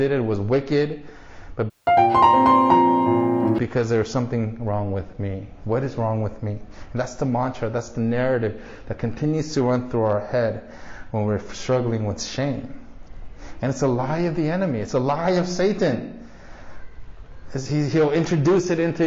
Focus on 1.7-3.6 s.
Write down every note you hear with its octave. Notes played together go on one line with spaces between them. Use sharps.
F5
A#2 G5
C6
A#5
C4
C6
F3 A#5
A#2
A2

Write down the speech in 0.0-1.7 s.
did it was wicked, but